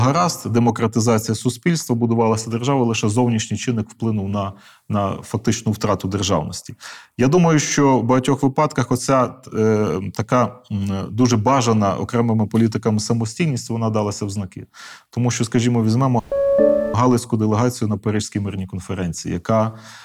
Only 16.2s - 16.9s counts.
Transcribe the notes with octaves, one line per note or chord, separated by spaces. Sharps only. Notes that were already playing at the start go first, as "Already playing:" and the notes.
C#5
A3 D4 A4 D5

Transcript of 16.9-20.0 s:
Галицьку делегацію на Парижській мирній конференції, яка